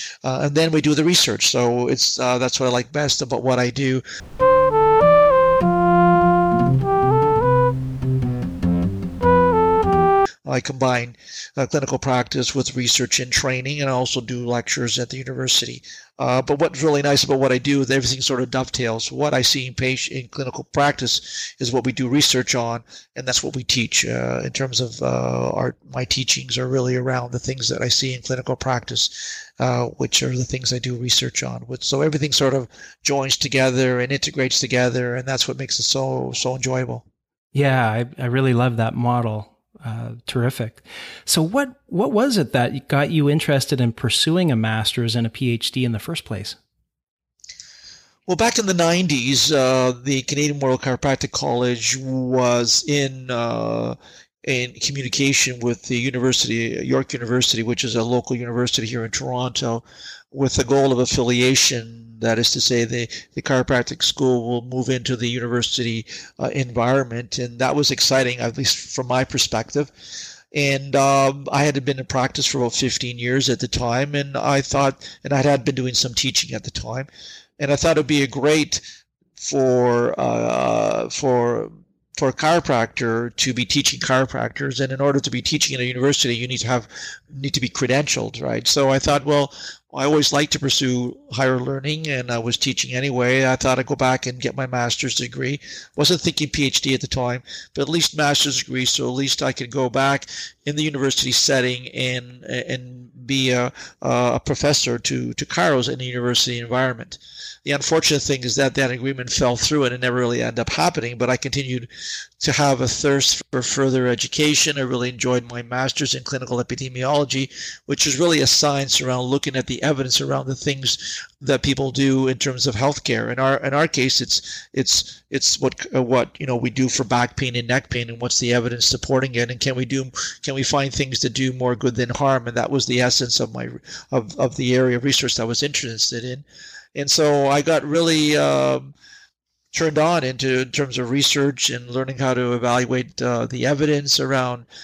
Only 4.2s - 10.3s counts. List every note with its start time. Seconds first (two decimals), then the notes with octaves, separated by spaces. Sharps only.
4.40 D3 C5
4.71 A4
5.01 E3 D5
5.31 C5
5.61 F3 F4
6.21 F3
6.52 A2
6.59 B2
6.66 C3
6.74 D3
6.81 E3 G4
7.02 C3
7.11 A4
7.22 D3
7.36 B2
7.41 C3 B4
8.02 C3
8.22 B2
8.42 F2
8.63 F2
8.82 G2
9.03 F2
9.22 F2 B4
9.53 A4
9.82 F2 G4
9.92 E2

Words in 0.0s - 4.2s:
Uh, and then we do the research. So it's uh, that's what I like best about what I do.